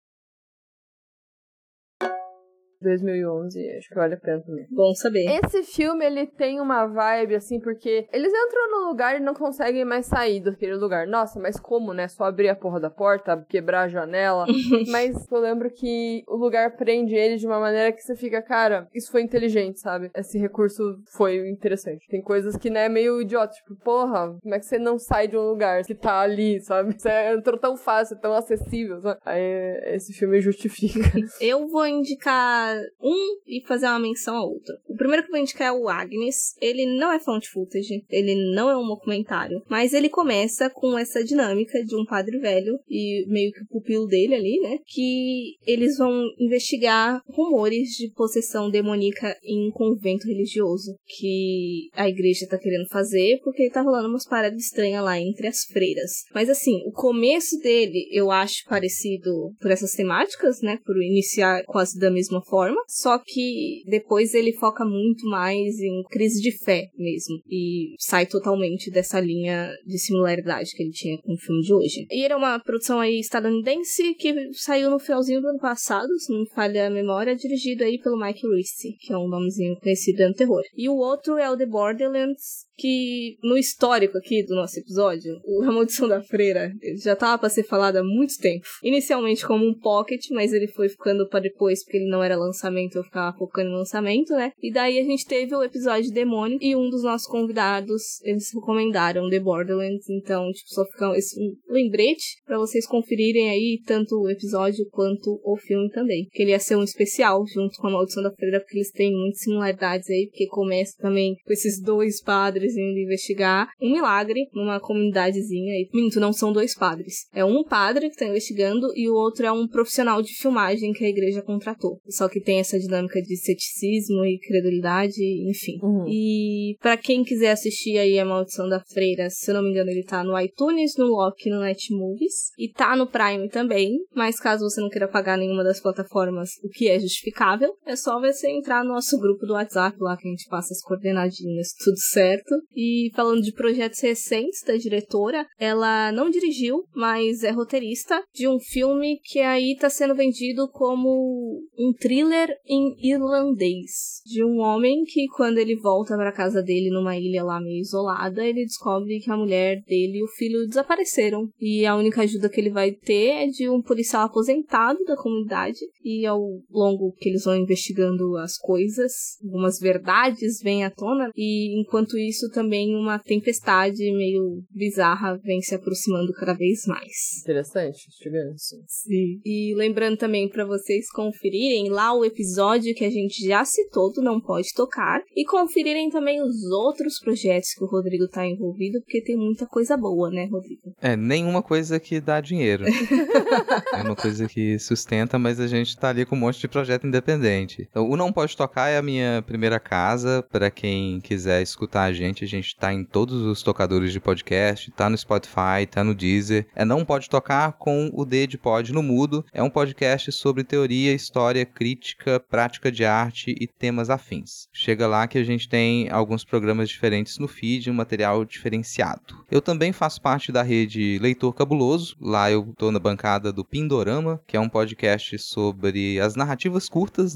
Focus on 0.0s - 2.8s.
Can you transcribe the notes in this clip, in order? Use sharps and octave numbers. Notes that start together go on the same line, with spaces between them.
F#4 C#5 F#5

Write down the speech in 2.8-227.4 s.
2011, acho que vale a pena também. Bom saber. Esse filme, ele tem uma vibe, assim, porque eles entram no lugar e não conseguem mais sair daquele lugar. Nossa, mas como, né? Só abrir a porra da porta, quebrar a janela. mas eu lembro que o lugar prende eles de uma maneira que você fica, cara, isso foi inteligente, sabe? Esse recurso foi interessante. Tem coisas que, né, é meio idiota, tipo, porra, como é que você não sai de um lugar que tá ali, sabe? Você entrou tão fácil, tão acessível, sabe? Aí esse filme justifica. Eu vou indicar um e fazer uma menção a outro. O primeiro que eu vou indicar é o Agnes. Ele não é found footage, ele não é um documentário, mas ele começa com essa dinâmica de um padre velho e meio que o pupilo dele ali, né? Que eles vão investigar rumores de possessão demoníaca em um convento religioso que a igreja tá querendo fazer porque tá rolando umas paradas estranhas lá entre as freiras. Mas assim, o começo dele eu acho parecido por essas temáticas, né? Por iniciar quase da mesma forma. Só que depois ele foca muito mais em crise de fé mesmo. E sai totalmente dessa linha de similaridade que ele tinha com o filme de hoje. E é uma produção aí estadunidense que saiu no finalzinho do ano passado, se não me falha a memória, dirigido aí pelo Mike Reese, que é um nomezinho conhecido no terror. E o outro é o The Borderlands, que no histórico aqui do nosso episódio, o A Maldição da Freira já tava pra ser falado há muito tempo. Inicialmente como um pocket, mas ele foi ficando pra depois porque ele não era lançamento, eu ficava focando em lançamento, né? E daí a gente teve o episódio de Demônio e um dos nossos convidados, eles recomendaram The Borderlands, então, tipo, só fica esse lembrete pra vocês conferirem aí tanto o episódio quanto o filme também. Que ele ia ser um especial junto com A Maldição da Freira, porque eles têm muitas similaridades aí, porque começa também com esses dois padres indo investigar um milagre numa comunidadezinha. E, minto, não são dois padres. É um padre que tá investigando e o outro é um profissional de filmagem que a igreja contratou. Só que tem essa dinâmica de ceticismo e credulidade, enfim. Uhum. E pra quem quiser assistir aí A Maldição da Freira, se eu não me engano, ele tá no iTunes, no Loki, no Netmovies. E tá no Prime também. Mas caso você não queira pagar nenhuma das plataformas, o que é justificável, é só você entrar no nosso grupo do WhatsApp lá que a gente passa as coordenadinhas, tudo certo. E falando de projetos recentes da diretora, ela não dirigiu, mas é roteirista de um filme que aí tá sendo vendido como um thriller em irlandês. De um homem que, quando ele volta para casa dele numa ilha lá meio isolada, ele descobre que a mulher dele e o filho desapareceram. E a única ajuda que ele vai ter é de um policial aposentado da comunidade. E ao longo que eles vão investigando as coisas, algumas verdades vêm à tona. E enquanto isso, também uma tempestade meio bizarra vem se aproximando cada vez mais. Interessante, chegando assim. Sim. E lembrando também para vocês conferirem lá o episódio que a gente já citou do Não Pode Tocar e conferirem também os outros projetos que o Rodrigo tá envolvido, porque tem muita coisa boa, né, Rodrigo? É, nenhuma coisa que dá dinheiro. é uma coisa que sustenta, mas a gente tá ali com um monte de projeto independente. Então, o Não Pode Tocar é a minha primeira casa. Para quem quiser escutar a gente, a gente tá em todos os tocadores de podcast, tá no Spotify, tá no Deezer. É Não Pode Tocar com o D de Pod no mudo. É um podcast sobre teoria, história, crítica, prática de arte e temas afins. Chega lá que a gente tem alguns programas diferentes no feed, um material diferenciado. Eu também faço parte da rede Leitor Cabuloso. Lá eu tô na bancada do Pindorama, que é um podcast sobre as narrativas curtas